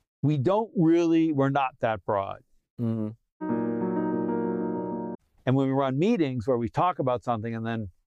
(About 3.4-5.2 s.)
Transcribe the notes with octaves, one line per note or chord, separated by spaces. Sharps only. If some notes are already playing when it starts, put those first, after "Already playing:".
Already playing: F#3 D#4
A#2
A#3
F#3
D#4
A#2
A#3
F#3
D#4
A#2
A#3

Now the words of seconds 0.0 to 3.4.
we don't really we're not that broad. Mm-hmm.